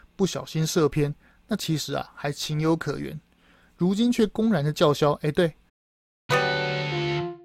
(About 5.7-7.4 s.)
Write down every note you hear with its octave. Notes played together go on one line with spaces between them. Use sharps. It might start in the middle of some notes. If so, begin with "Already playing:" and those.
D2 F#3 G3 B3 A4 B4
F4